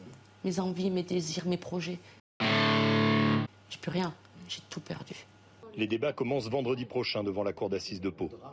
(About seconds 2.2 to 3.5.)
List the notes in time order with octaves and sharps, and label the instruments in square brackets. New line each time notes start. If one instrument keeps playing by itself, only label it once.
[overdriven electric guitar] A2 D3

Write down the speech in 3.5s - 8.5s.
J'ai plus rien. J'ai tout perdu. Les débats commencent vendredi prochain devant la cour d'assises de Pau.